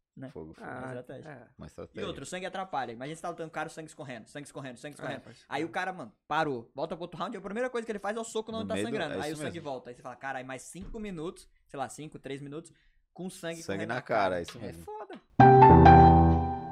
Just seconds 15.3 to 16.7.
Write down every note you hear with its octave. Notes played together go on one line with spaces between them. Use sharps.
C3 G5
A5
E2
G5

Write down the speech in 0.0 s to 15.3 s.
Né? Fogo, fogo. Ah, estratégia. é. Uma E estratégia. outro, o sangue atrapalha. Imagina você tá lutando com o cara, o sangue escorrendo, sangue escorrendo, sangue escorrendo. É, parceiro. aí o cara, mano, parou. Volta pro outro round, a primeira coisa que ele faz é o soco No onde tá do- sangrando. é aí o sangue mesmo. volta. Aí você fala, cara, aí mais 5 minutos, sei lá, 5, 3 minutos, Com sangue, Sangue na cara, é isso É mesmo. foda.